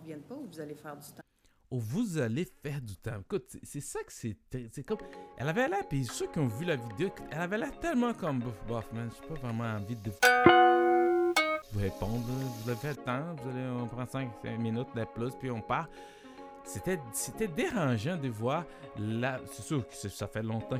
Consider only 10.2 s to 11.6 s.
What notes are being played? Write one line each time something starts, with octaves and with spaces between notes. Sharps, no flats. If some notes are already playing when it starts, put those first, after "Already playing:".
B3 G6
F4 F#5
D#4